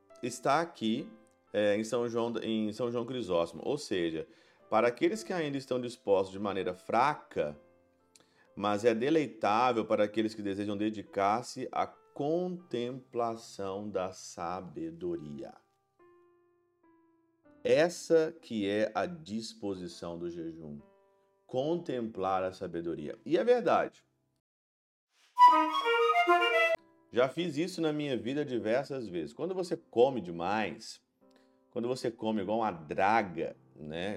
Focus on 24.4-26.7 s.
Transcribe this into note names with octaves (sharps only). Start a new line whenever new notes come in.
B5
D#4
C#6
A#4
D#6
F5
F4
A#4
E5